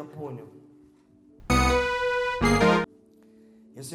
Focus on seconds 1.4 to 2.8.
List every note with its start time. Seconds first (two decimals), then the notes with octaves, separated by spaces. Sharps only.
1.50 C2 B3 D#6 C#7
1.70 B4
2.41 G1 A#3 G#4 C7
2.60 F3 G#3 D#4 F4 A#4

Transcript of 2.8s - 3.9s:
если